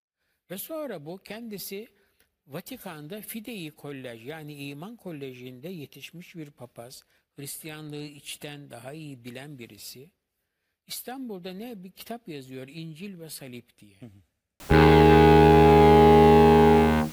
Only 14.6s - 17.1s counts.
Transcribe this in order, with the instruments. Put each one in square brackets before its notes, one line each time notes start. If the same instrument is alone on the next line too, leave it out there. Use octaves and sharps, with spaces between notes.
[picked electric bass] D#2 [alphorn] G#4